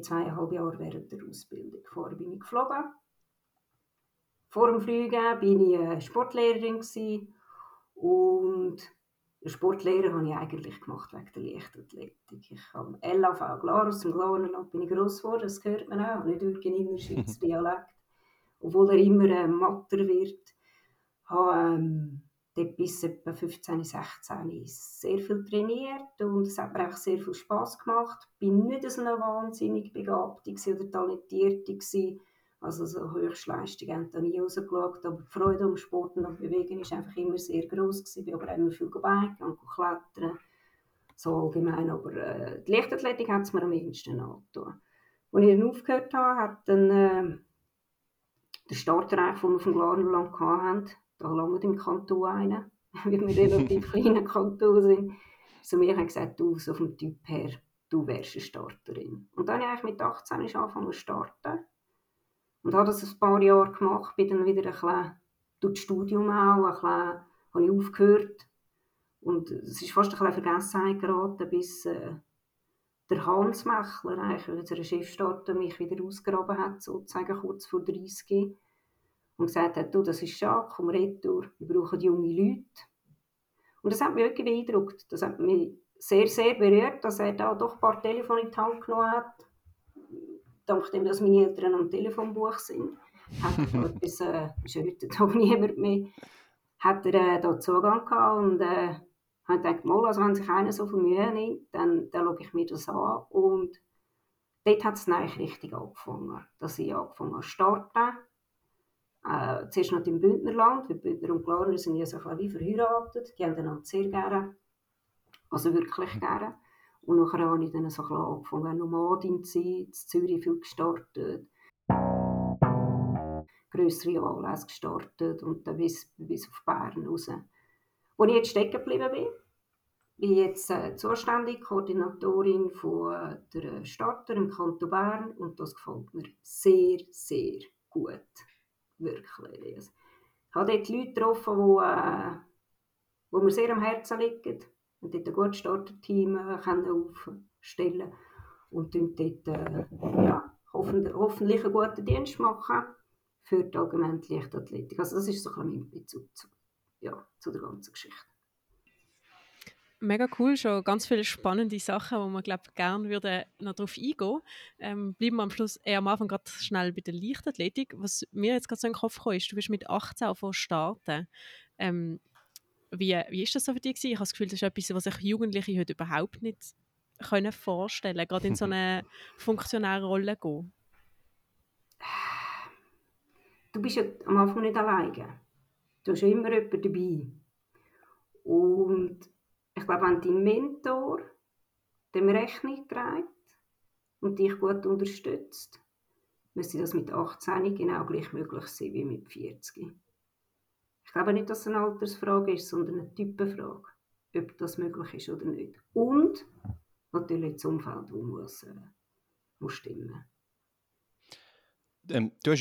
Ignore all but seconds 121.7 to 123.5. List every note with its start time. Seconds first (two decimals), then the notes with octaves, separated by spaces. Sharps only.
121.89 B1 F#2
122.61 F#1 B2 D3 G3
123.15 D#2